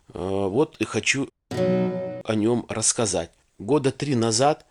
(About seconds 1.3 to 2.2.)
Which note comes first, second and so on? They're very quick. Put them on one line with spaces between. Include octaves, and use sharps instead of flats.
B2 D#4 F#3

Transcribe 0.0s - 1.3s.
э, вот хочу